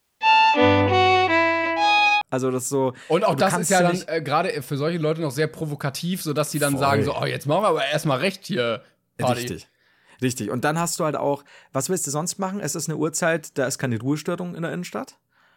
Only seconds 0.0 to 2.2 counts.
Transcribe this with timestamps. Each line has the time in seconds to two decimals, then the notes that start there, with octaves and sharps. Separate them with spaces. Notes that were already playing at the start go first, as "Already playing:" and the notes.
0.23 A5 F6
0.57 G2 B3 D4
0.88 F#4
1.31 E4
1.79 G#5 D#6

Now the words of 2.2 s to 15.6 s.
Also das ist so. Und auch das ist ja dann äh, gerade für solche Leute noch sehr provokativ, so dass sie dann Voll. sagen so, oh, jetzt machen wir aber erstmal recht hier. Party. Richtig. Richtig. Und dann hast du halt auch, was willst du sonst machen? Es ist eine Uhrzeit, da ist keine Ruhestörung in der Innenstadt.